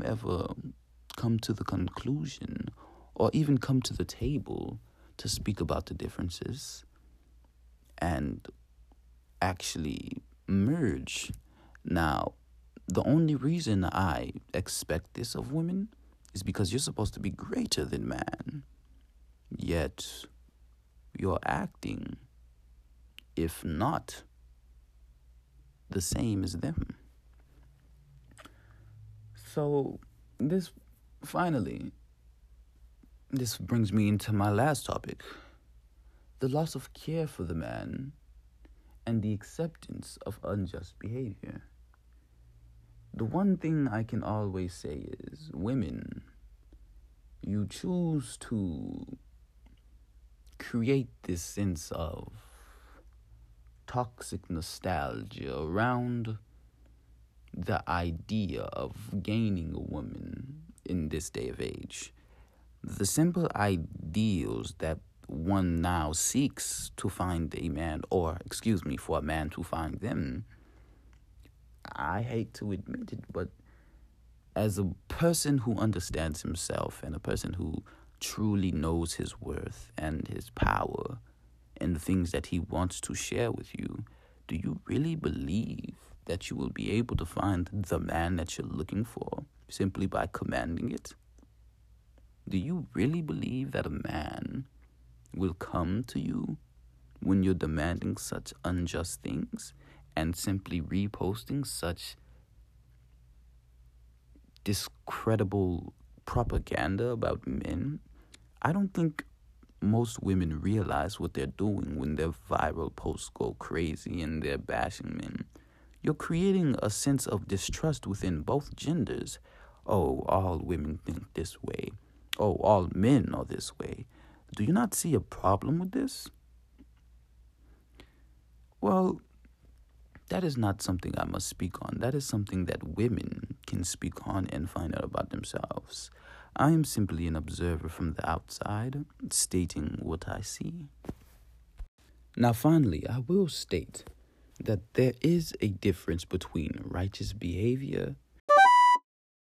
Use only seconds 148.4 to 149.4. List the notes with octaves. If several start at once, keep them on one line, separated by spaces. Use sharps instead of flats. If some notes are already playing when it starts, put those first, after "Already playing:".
D5
G5
B5